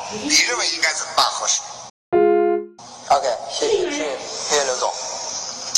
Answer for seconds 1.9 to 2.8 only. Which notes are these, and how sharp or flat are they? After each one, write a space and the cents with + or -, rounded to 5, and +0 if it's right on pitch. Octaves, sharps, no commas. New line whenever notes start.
G#3 +0 F4 +0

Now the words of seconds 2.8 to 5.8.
？OK，谢谢，谢谢，谢谢刘总。